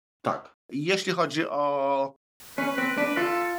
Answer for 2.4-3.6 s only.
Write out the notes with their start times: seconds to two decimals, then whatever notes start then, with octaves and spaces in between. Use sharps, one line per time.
2.58 C#4 B4
2.77 C4 B4
2.97 D4 B4
3.17 F4 A4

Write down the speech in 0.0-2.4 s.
Tak. Jeśli chodzi o